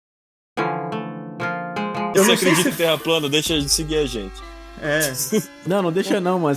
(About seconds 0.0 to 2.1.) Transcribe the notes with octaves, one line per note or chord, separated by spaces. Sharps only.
D3 E3 F3 C#4
A3
F3 A#3 F4
G#3 C5
F3 G#3